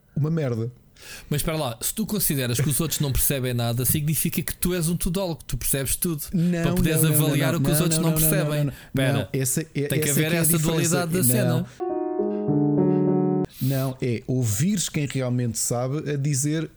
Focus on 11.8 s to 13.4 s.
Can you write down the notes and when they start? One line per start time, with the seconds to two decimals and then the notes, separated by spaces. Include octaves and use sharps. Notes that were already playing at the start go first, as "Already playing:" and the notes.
Already playing: F4 F#4
11.89 D#4
12.19 G#3
12.48 D3
12.78 F#3
13.07 F#3